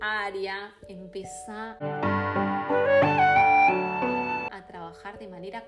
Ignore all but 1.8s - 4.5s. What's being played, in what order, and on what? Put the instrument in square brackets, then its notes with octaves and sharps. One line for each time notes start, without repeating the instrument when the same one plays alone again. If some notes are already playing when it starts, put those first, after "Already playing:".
Already playing: [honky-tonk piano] D3 G3 D4
G2
G3
[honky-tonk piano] D4 [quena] B4
[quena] C#5
[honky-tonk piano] D3 [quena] A5
[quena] F#5
[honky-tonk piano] D2 [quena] G5
[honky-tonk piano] F#3 [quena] A5
[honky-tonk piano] B3